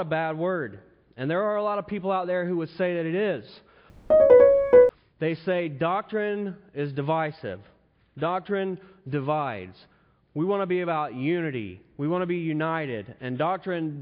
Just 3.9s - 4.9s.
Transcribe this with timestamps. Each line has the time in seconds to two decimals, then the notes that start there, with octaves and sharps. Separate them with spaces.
4.10 D#5
4.20 C#5
4.30 B4
4.40 C#5
4.73 B4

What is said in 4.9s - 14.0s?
They say doctrine is divisive. Doctrine divides. We want to be about unity. We want to be united. And doctrine